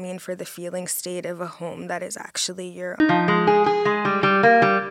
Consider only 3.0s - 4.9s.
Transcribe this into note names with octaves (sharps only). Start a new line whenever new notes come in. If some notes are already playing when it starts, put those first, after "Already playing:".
Already playing: D#4
F3
G#3
G#4
G#4
G#3
G3
G3
A#3
G3